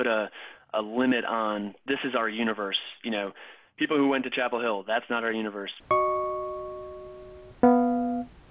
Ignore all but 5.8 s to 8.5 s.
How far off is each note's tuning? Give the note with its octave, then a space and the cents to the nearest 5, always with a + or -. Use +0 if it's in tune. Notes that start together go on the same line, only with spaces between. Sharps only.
F#4 +5 D#5 -20 C#6 +0
B3 -5 F5 +0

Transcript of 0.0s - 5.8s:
put a a limit on this is our universe. You know, people who went to Chapel Hill, that's not our universe.